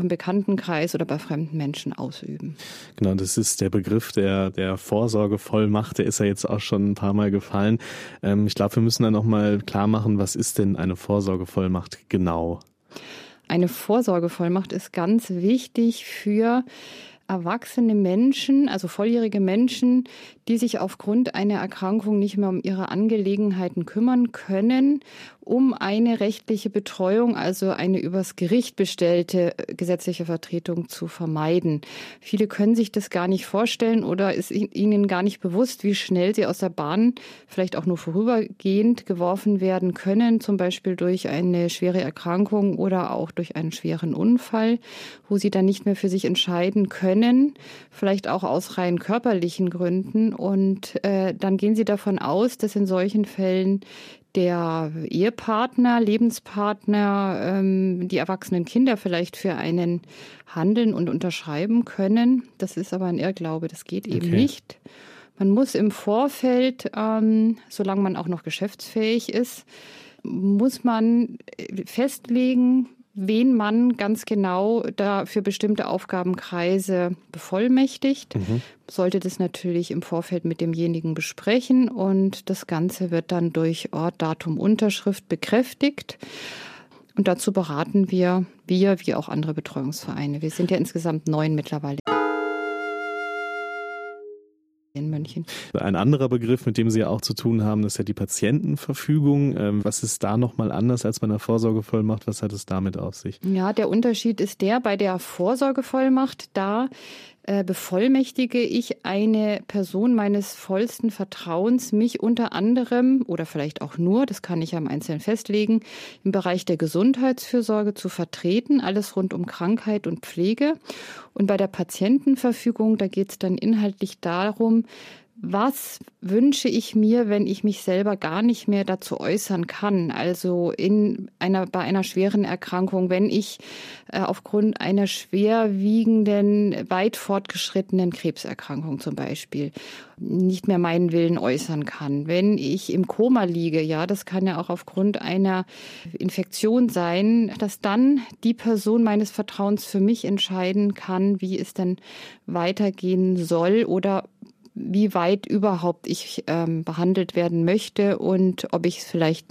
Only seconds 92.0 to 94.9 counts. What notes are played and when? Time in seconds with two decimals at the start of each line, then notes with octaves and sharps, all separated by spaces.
92.07 D#4 G#4 A4 B4 F5 G#5 D#6